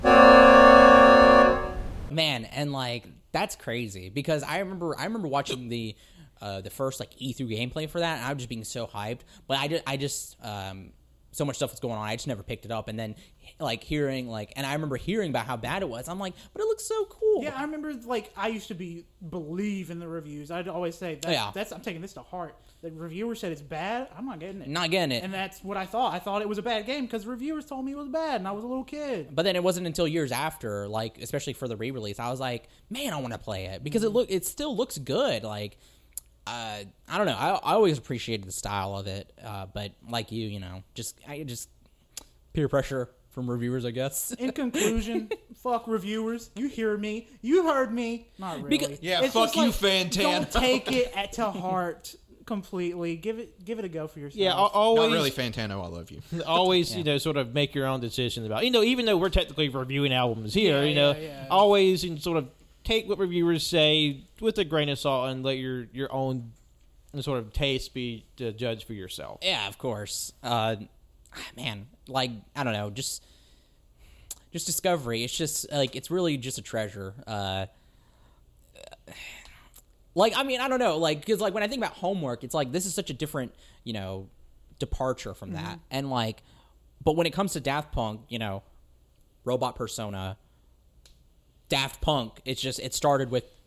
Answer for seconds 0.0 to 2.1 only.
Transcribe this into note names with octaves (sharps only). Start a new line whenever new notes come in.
A#3 C4 F#4 C#5 D5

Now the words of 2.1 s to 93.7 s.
man and like that's crazy because i remember i remember watching the uh the first like e3 gameplay for that and i was just being so hyped but i just i just um so much stuff was going on i just never picked it up and then like hearing like and i remember hearing about how bad it was i'm like but it looks so cool Yeah, I remember like I used to be believe in the reviews. I'd always say that, Yeah. that's I'm taking this to heart. The reviewer said it's bad. I'm not getting it. not getting it and that's what I thought. I thought it was a bad game because reviewers told me it was bad, and I was a little kid. but then it wasn't until years after like especially for the re-release i was like man i want to play it because it look it still looks good like uh, I don't know. I, I always appreciated the style of it, uh, but like you, you know, just I just peer pressure from reviewers, I guess. In conclusion, fuck reviewers. You hear me. You heard me. Not really. Because- Yeah, It's fuck you, like, Fantano. Don't take it at to heart completely. Give it give it a go for yourself. yeah, al- always, Not really, Fantano. I love you. always, you know, sort of make your own decisions about. You know, even though we're technically reviewing albums here, Yeah, you know, yeah, yeah. always you know, sort of take what reviewers say with a grain of salt and let your your own sort of taste be the judge for yourself. yeah, of course. Uh, man, like I don't know, just just discovery. It's just like it's really just a treasure. Uh, like I mean, I don't know, like because like when I think about homework, it's like this is such a different, you know, departure from that, and like, but when it comes to Daft Punk, you know, Robot Persona, Daft Punk, it's just it started with